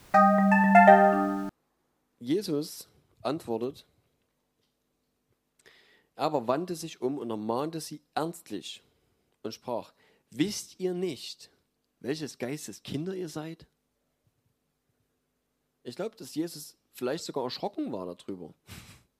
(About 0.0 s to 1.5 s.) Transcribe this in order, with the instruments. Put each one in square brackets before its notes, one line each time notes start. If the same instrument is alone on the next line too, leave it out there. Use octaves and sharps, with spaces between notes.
[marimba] G3 [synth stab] D#5 G5
[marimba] G3
[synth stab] A5
[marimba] G3
[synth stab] F5 A5
[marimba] G4 [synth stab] D#5 G5
[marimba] D4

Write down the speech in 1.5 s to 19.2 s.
Jesus antwortet, aber wandte sich um und ermahnte sie ernstlich und sprach, wisst ihr nicht, welches Geistes Kinder ihr seid? Ich glaube, dass Jesus vielleicht sogar erschrocken war darüber.